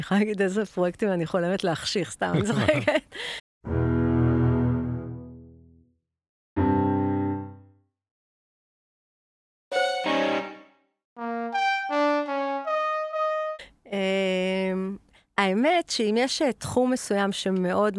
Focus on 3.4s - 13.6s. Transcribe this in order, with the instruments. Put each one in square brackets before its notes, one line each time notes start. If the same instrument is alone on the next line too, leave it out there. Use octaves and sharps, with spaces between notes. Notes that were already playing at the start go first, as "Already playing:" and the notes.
[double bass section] E2 B2
[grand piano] G2 C3 C4
[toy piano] C5 C#5 [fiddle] F#5
[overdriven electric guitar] G3 D#4 [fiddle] C#4
[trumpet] A#3
G5
D4
C#4
D#5
D#5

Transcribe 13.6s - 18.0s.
אמ, האמת שאם יש אה, תחום מסוים שמאוד